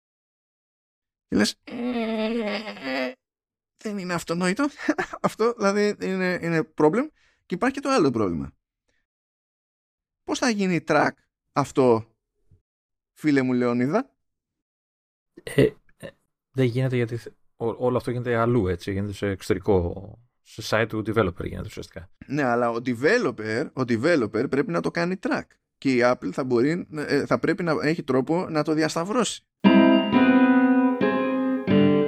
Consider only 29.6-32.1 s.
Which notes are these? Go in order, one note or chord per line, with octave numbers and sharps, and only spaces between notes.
G#3 C4 E4 A#5
B3 C4 G#4 B4
C4 G#4
D3 G3